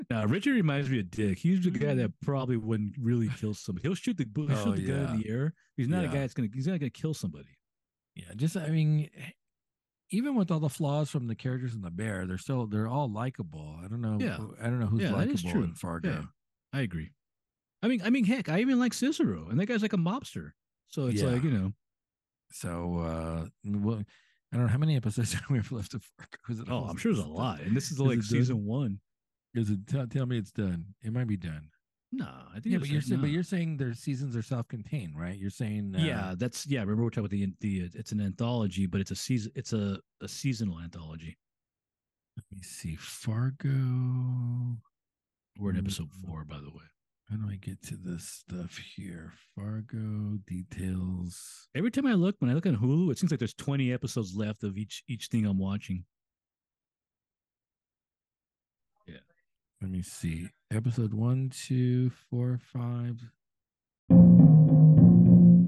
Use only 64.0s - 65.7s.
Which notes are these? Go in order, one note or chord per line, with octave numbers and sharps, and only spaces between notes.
A#2 F3 C4
D#3 C4
D#3 C4
A#2 F3 C4
A#2 F3 C4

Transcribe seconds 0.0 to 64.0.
Now, Richard reminds me of Dick. He's the guy that probably wouldn't really kill somebody. He'll shoot the he'll Oh, shoot the gun in the air. He's not a guy that's gonna he's not gonna kill somebody. Yeah, just I mean, even with all the flaws from the characters in the bear, they're still they're all likable. I don't know. Yeah. I don't know who's Yeah, likable in Fargo. Yeah. I agree. I mean, I mean, heck, I even like Cicero, and that guy's like a mobster. So it's Yeah. like you know, So, uh, well, I don't know how many episodes we have left of Fargo. Oh, I'm sure there's a lot, and this is Is like it done? season one. Is it? Tell, tell me it's done. It might be done. No, I think Yeah, but you're like, saying, but you're saying their seasons are self-contained, right? You're saying, uh, yeah, that's yeah. Remember we're talking about the the it's an anthology, but it's a season. It's a a seasonal anthology. Let me see, Fargo. We're in episode Mm. four, by the way. How do I get to this stuff here? Fargo details. Every time I look, when I look on Hulu, it seems like there's 20 episodes left of each each thing I'm watching. Let me see. Episode one, two, four, five.